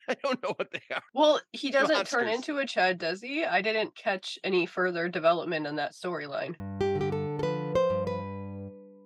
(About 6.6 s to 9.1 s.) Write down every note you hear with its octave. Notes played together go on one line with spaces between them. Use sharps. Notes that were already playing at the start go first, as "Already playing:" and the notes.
Already playing: G2
G4
D3
G4
A4
A4
F3 B4
C5
G2
B4